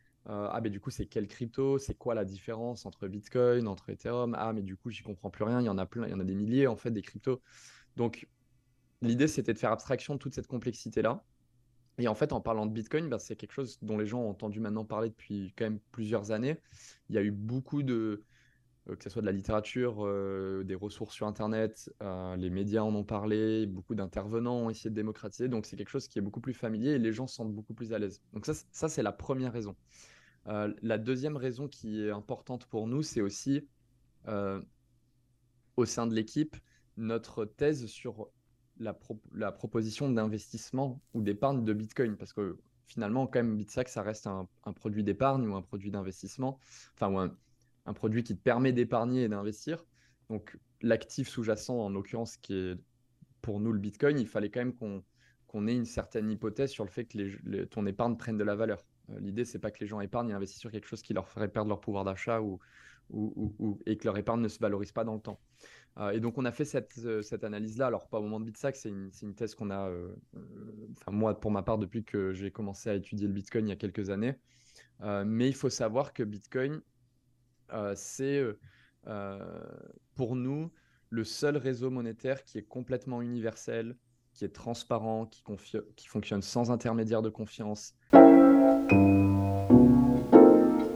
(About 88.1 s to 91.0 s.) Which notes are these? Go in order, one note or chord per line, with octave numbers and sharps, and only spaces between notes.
C#4 E4 A#4 C5 E5 G5
G2 D#7
C#2 B2
A#3 C4 D#4 F4 A4